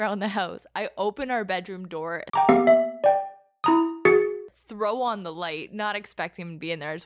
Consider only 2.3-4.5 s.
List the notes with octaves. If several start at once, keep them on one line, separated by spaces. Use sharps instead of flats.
G5 A#5 D6
A#3 B3 G4 F5 D6
E5
D5 G5
E4 A#5 D#6
F#4 G#4 A6 C#7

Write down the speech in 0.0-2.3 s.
around the house. I open our bedroom door,